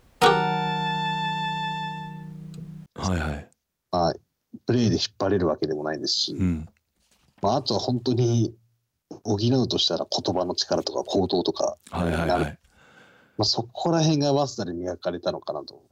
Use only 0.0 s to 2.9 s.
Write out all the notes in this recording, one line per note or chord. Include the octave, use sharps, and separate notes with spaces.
D#3 F#3 B3 F#4 G4 A#4 F#5 A5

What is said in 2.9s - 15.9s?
はいはい。まあ、プレーで引っ張れるわけでもないですし、うん。まあ、あとは本当に補うとしたら言葉の力とか行動とか、はいはいはい。まあ、そこら辺が早稲田で磨かれたのかなと。